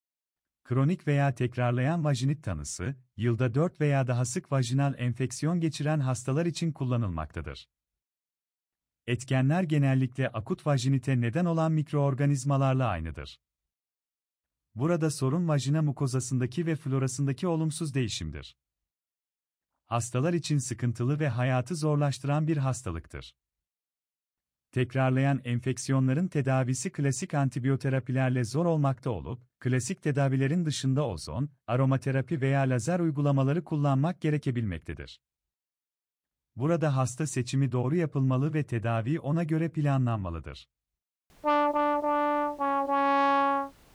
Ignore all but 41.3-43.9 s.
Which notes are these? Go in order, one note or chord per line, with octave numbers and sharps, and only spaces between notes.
D4
D4
D4
C#4
C#4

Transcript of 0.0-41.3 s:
Kronik veya tekrarlayan vajinit tanısı, yılda 4 veya daha sık vajinal enfeksiyon geçiren hastalar için kullanılmaktadır. Etkenler genellikle akut vajinite neden olan mikroorganizmalarla aynıdır. Burada sorun vajina mukozasındaki ve florasındaki olumsuz değişimdir. Hastalar için sıkıntılı ve hayatı zorlaştıran bir hastalıktır. Tekrarlayan enfeksiyonların tedavisi klasik antibiyoterapilerle zor olmakta olup, klasik tedavilerin dışında ozon, aromaterapi veya lazer uygulamaları kullanmak gerekebilmektedir. Burada hasta seçimi doğru yapılmalı ve tedavi ona göre planlanmalıdır.